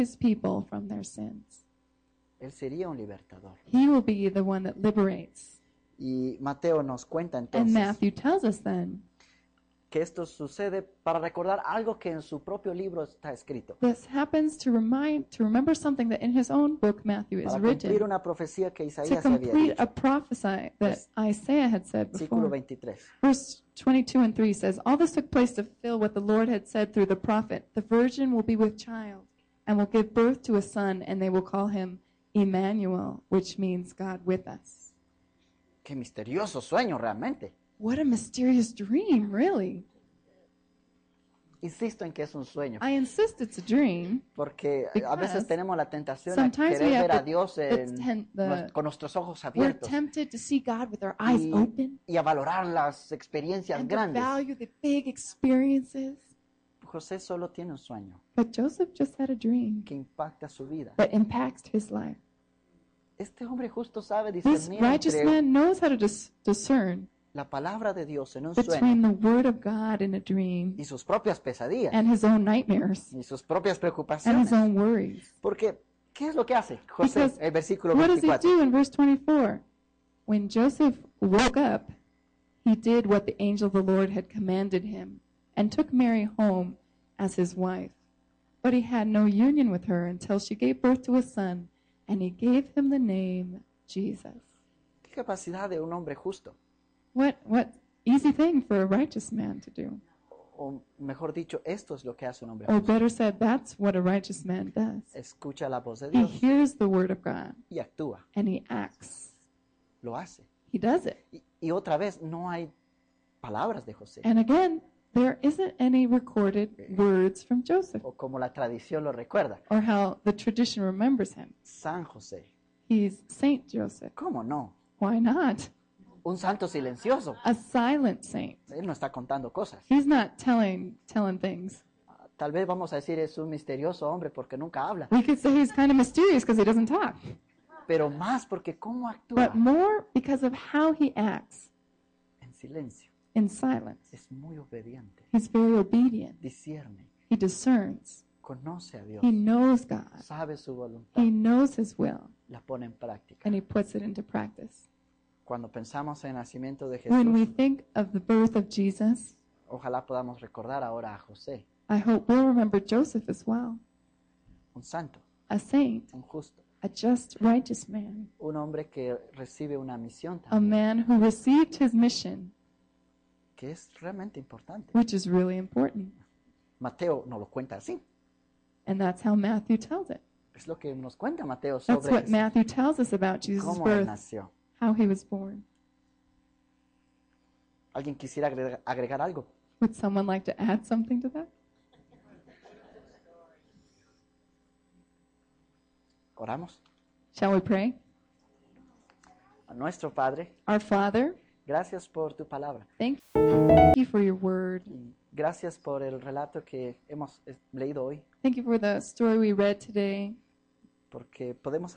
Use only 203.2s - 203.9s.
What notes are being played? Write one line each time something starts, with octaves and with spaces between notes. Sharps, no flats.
D#3 A4
D#3
E2 E5
F#5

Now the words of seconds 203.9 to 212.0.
you for your word. Gracias por el relato que hemos eh, leído hoy, Thank you for the story we read today, porque podemos